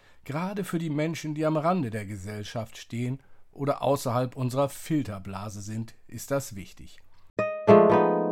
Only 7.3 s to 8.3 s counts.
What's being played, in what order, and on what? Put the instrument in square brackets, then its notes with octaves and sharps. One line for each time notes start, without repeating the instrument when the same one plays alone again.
[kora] D#5
F3 G#3 A3 D4
F3 B3 D#4